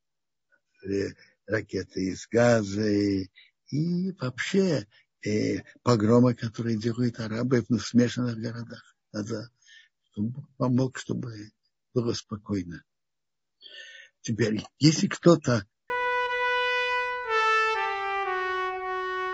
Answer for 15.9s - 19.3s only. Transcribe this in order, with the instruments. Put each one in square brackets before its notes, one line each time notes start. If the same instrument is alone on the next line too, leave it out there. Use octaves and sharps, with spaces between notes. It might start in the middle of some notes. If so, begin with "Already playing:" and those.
Already playing: [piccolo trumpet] B4
B4
A4
G4
F#4
F#4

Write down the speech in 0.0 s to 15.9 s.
ракеты из газа и, и вообще э, погромы, которые делают арабы в смешанных городах. Надо, чтобы помог, чтобы было спокойно. Теперь, если кто-то